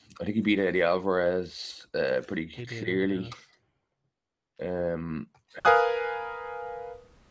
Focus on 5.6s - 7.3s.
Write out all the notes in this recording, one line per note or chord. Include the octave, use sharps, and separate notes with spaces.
A#4 B4 F5 G#5 D#6 F#6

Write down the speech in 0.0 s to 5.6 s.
I think he beat Eddie Alvarez uh, pretty did, clearly. Um,